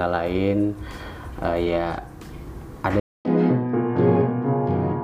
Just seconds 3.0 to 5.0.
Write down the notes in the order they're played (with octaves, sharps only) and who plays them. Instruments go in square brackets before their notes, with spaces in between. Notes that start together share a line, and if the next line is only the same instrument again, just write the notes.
[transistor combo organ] F3 G#3 B3 D#4
[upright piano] B2
A#2
[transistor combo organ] G#2 F3 A#3 C#4 G#4 [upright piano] B2
[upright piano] B2
C#3
[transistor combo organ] F#2 D#3 A#3